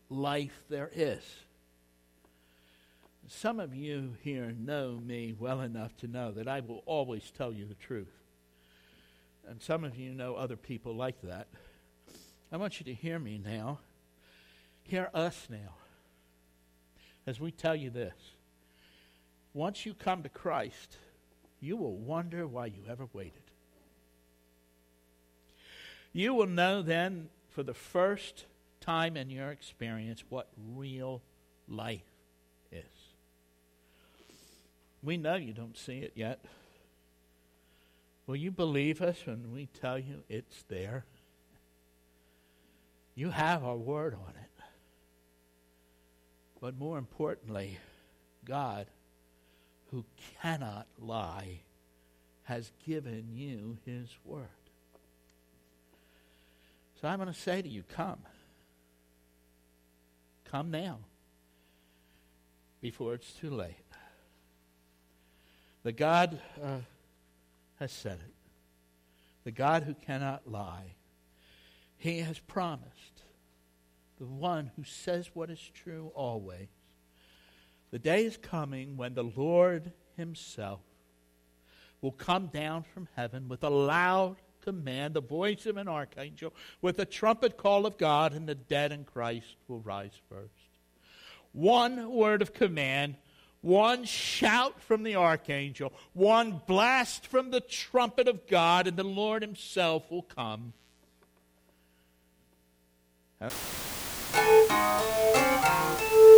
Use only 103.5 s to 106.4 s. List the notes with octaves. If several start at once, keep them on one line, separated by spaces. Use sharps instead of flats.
E3 A4 G#5
G#3 D#4 F#4
A3
C4 C#4 C#5 D5
D#3 F3
A4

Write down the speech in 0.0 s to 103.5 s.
life there is. Some of you here know me well enough to know that I will always tell you the truth. And some of you know other people like that. I want you to hear me now. Hear us now. As we tell you this once you come to Christ, you will wonder why you ever waited. You will know then, for the first time in your experience, what real life is. We know you don't see it yet. Will you believe us when we tell you it's there? You have our word on it. But more importantly, God, who cannot lie, has given you his word. So I'm going to say to you, come. Come now, before it's too late. The God uh, has said it. The God who cannot lie. He has promised. The one who says what is true always. The day is coming when the Lord Himself will come down from heaven with a loud command, the voice of an archangel, with the trumpet call of God, and the dead in Christ will rise first. One word of command, one shout from the archangel, one blast from the trumpet of God, and the Lord Himself will come. And